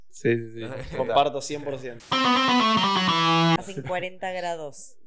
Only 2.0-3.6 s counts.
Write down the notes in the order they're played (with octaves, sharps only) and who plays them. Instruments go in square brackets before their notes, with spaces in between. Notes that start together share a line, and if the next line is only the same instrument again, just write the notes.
[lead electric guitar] C4
B3
C4
B3
A3
F#3
G3
F#3
E3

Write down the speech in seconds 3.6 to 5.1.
Hacen 40 grados.